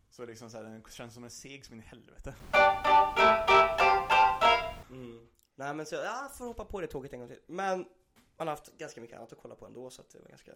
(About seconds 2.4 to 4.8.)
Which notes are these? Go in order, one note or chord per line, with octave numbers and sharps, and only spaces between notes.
D4 G4 D5
D4 G4 D5
A3 E4 G4 A#4
A3 E4 G4 A#4
G4 C5 F5 A5
G4 C5 F5 A5
E4 A#4 F5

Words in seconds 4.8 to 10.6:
Mm. Nej men så, ja, får hoppa på det tåget en gång till. Men man har haft ganska mycket annat att kolla på ändå så att det var ganska